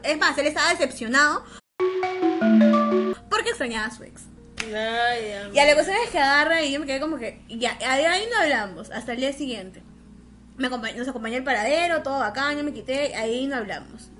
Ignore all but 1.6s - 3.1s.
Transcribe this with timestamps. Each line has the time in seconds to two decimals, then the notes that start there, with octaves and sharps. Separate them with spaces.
1.80 F#4
2.03 F#5
2.22 E4
2.41 A3
2.61 D5
2.73 D6
2.91 F#4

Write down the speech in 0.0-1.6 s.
Es más, él estaba decepcionado